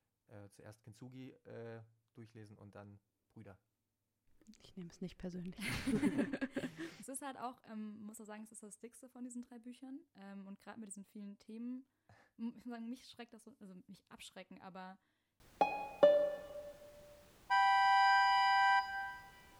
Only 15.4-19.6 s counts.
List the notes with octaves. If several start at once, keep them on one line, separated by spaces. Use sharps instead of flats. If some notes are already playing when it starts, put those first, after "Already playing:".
G#5
D5
G5 B5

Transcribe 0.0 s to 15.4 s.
äh, zuerst Kintsugi äh, durchlesen und dann Brüder. Ich nehme es nicht persönlich. es ist halt auch, ähm, muss man sagen, es ist das dickste von diesen drei Büchern. Ähm, und gerade mit diesen vielen Themen, ich muss sagen, mich schreckt das, so, also mich abschrecken, aber